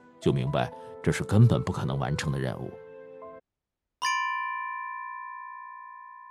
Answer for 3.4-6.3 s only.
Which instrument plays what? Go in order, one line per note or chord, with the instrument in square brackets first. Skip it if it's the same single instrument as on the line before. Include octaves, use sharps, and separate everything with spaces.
[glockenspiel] B5 C6 A6 D7